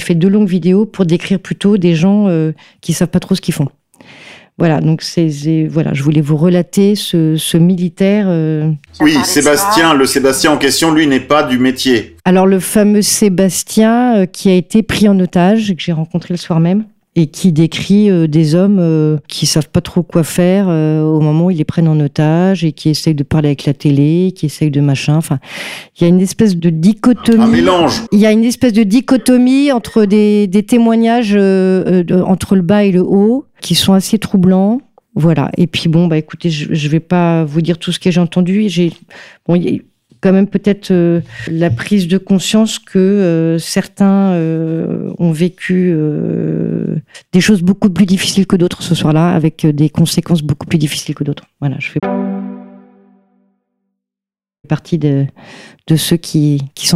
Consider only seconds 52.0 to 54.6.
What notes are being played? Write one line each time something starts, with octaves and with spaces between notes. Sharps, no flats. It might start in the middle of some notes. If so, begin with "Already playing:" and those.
G3 B3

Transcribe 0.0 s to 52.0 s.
a fait deux longues vidéos pour décrire plutôt des gens euh, qui savent pas trop ce qu'ils font. Voilà, donc c'est voilà, je voulais vous relater ce, ce militaire. Euh... Oui, Sébastien, le Sébastien en question, lui n'est pas du métier. Alors le fameux Sébastien euh, qui a été pris en otage, que j'ai rencontré le soir même et qui décrit euh, des hommes euh, qui savent pas trop quoi faire euh, au moment où ils les prennent en otage et qui essayent de parler avec la télé, qui essayent de machin. Enfin, il y a une espèce de dichotomie. Un mélange. Il y a une espèce de dichotomie entre des, des témoignages euh, de, entre le bas et le haut qui sont assez troublants. Voilà. Et puis bon, bah écoutez, je, je vais pas vous dire tout ce que j'ai entendu. J'ai bon, quand même peut-être euh, la prise de conscience que euh, certains euh, ont vécu des choses beaucoup plus difficiles que d'autres ce soir-là, avec des conséquences beaucoup plus difficiles que d'autres. Voilà, je fais